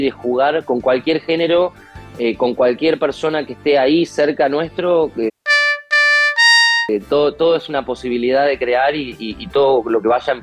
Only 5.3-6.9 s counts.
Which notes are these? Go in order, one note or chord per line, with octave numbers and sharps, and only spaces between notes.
D5
D5
A#5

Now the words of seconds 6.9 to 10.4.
todo, todo es una posibilidad de crear y, y- y todo lo que vaya en